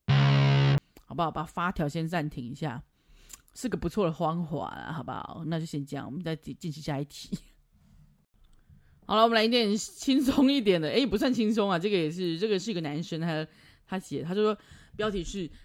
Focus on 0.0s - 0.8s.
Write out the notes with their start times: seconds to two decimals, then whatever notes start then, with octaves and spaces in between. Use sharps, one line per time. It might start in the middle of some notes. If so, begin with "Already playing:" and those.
0.09 C#2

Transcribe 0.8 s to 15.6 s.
好不好？把发条先暂停一下，是个不错的方法啊，好不好？那就先这样，我们再进行下一题。好了，我们来一点轻松一点的，哎，不算轻松啊，这个也是，这个是一个男生，他他写，他就说标题是。